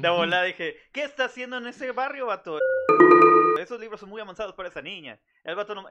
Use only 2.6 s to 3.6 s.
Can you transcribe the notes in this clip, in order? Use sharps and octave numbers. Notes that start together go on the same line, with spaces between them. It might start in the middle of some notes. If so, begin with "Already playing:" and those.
Already playing: C5
A4
F4
A4
A4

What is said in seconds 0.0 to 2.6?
de volada dije, ¿qué está haciendo en ese barrio, vato?